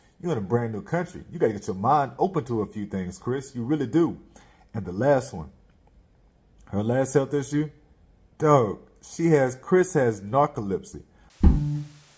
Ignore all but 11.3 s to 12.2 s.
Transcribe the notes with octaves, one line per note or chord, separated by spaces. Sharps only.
D3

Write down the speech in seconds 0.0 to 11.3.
You're in a brand new country. You got to get your mind open to a few things, Chris. You really do. And the last one, Her last health issue? Dog, she has, Chris has narcolepsy,